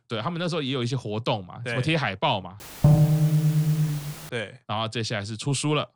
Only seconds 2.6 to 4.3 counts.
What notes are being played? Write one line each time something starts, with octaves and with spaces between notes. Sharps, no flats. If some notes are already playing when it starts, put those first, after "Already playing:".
D3 D#3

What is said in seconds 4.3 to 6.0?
对。然后接下来是出书了。